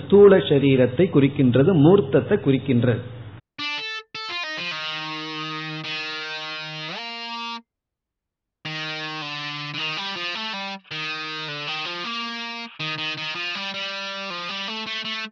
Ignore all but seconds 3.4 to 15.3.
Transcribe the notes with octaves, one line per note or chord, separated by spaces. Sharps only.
D4
A4
A4
F4
D#4
F3
D#3
D#3
A#3
D#3
D3
D3
D#3
G3
F3
A3
G3
D#3
D3
D#3
F3
A#3
D#3
D#3
D#3
F3
G3
G3
F3
G3
A3
A3
A3